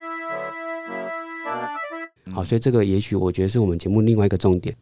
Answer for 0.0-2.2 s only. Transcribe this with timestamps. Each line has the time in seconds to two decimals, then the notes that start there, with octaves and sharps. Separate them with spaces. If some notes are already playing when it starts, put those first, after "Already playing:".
Already playing: E4 E5
0.29 D3 F#3 B3
0.87 C#3 F#3 A#3
1.45 B2 A#3 D4 D5
1.75 E5
1.83 D5
1.92 E4 E5